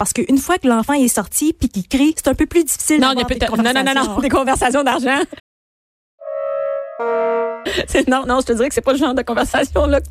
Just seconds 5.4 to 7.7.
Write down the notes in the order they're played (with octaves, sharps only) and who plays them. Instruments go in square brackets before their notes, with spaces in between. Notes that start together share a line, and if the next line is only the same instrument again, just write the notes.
[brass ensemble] C#5 D#5 E5
[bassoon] A#3 [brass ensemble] E5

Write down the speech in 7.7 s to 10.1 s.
C'est- non, non, je te dirais que c'est pas le genre de conversation là que